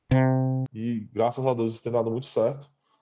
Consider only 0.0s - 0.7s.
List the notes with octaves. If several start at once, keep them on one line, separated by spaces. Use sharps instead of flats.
C3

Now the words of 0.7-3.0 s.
E graças a Deus isso tem dado muito certo.